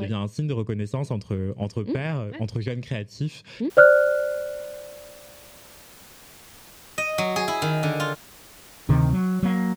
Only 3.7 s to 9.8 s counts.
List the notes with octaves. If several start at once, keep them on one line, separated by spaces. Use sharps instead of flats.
C5 D5 F6 F#6
D#5
F#3
G#4
E4
D#3
D3
F4
D2 C3 D#3
F#3
F#3 A#3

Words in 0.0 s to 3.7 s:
devient un signe de reconnaissance entre, entre Mmh, pairs, entre jeunes créatifs Mmh.